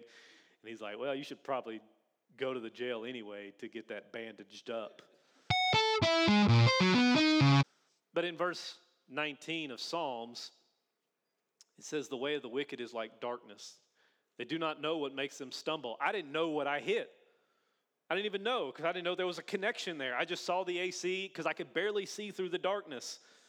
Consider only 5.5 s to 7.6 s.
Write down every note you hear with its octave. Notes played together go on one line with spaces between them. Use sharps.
F#5
A4
E4
G#3
A#2
C5
F#3
B3
D#4
C#3